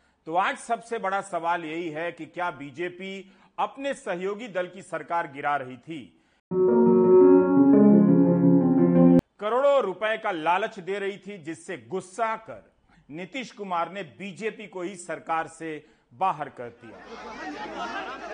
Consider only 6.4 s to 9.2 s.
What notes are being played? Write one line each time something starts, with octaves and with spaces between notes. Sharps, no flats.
F#3
A#3
F#3
F#3
C#4
C#4
C#3
G#3
F3
C#3
F3
C#3
C4
F3
C4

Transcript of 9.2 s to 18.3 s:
करोड़ों रुपए का लालच दे रही थी जिससे गुस्सा कर नीतीश कुमार ने बीजेपी को ही सरकार से बाहर कर दिया।